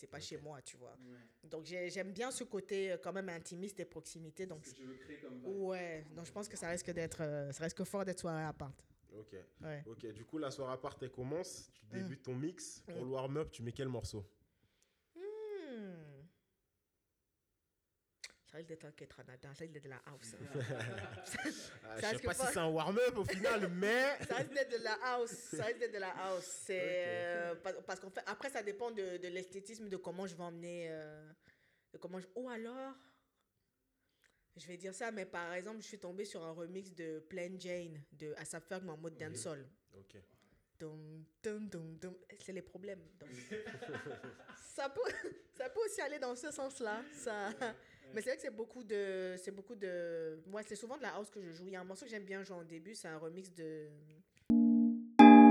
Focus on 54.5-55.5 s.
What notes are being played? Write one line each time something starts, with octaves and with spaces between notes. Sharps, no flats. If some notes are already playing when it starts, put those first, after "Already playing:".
Already playing: A#3 D4
A#3 D4 G4 G#5